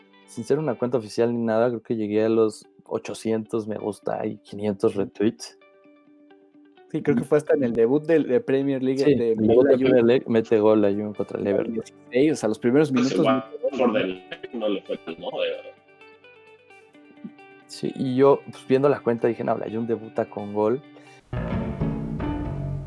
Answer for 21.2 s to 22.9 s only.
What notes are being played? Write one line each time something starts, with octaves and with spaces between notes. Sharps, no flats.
A1 B2
C#2 A2 F#3 A#3
D1 D#3 A3 C#4
E1 A#1 F2 D4
F#1